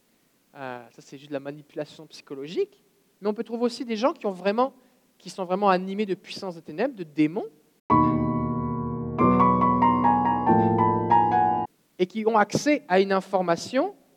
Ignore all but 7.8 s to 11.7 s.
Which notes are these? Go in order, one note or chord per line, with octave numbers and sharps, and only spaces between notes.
E1 D#2 D#3 B5 C#6
E2 B2 F#3 B3 C6 D6
B5 C#6
B5 C#6
A#5 C6
G#5 A#5
G#5 A#5
A1 A2 F3 A#3 G5 A5
A5 B5
G#5 A#5
F#5 G#5